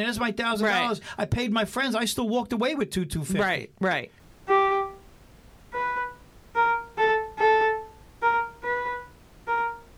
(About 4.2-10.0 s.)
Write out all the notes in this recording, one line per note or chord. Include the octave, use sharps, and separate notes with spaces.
G4
B4
A#4
A4
A4
A#4
B4
A#4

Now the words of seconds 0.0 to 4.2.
That's my thousand dollars. Right. I paid my friends. I still walked away with two two fifty. Right, right.